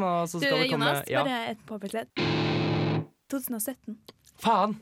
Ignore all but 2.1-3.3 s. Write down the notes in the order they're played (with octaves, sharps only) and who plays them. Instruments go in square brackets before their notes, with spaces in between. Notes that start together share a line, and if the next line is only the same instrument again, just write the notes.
[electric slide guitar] A2 D#3 A3 C#4 D#4 F4